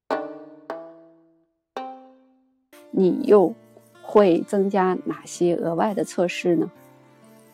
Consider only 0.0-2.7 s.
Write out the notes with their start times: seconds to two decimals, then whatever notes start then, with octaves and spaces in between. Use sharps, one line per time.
0.11 D3 D#3 D4
0.70 E3
1.77 C4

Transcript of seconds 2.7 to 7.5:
你又会增加哪些额外的测试呢？